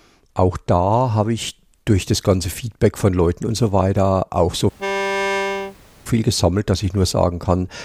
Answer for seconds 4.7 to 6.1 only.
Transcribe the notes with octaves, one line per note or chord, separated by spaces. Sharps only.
G3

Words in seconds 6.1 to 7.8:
viel gesammelt, dass ich nur sagen kann,